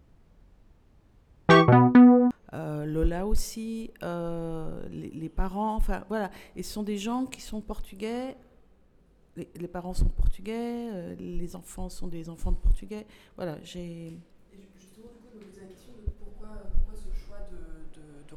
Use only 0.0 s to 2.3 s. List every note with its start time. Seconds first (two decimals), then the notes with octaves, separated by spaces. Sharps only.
1.49 E3 G4 C#6
1.68 B2 B3
1.95 B3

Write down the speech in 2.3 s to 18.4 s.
euh, Lola aussi, euh, les, les parents, enfin voilà, et ce sont des gens qui sont portugais. Les, les parents sont portugais, euh, les enfants sont des enfants de portugais. Voilà, j'ai. Et justement, du coup, posais la question de pourquoi, pourquoi ce choix de, de, de